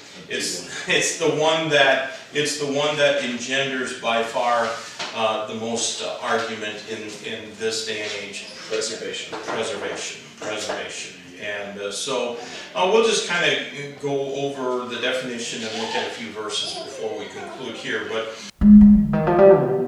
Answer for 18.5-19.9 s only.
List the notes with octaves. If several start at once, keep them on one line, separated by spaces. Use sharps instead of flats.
G#3
G#3
D3
D#3
F3
G3
B2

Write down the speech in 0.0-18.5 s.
It's, it's the one that, it's the one that engenders by far uh, the most uh, argument in, in this day and age. Preservation. Preservation, preservation. And uh, so, uh, we'll just kind of go over the definition and look at a few verses before we conclude here. But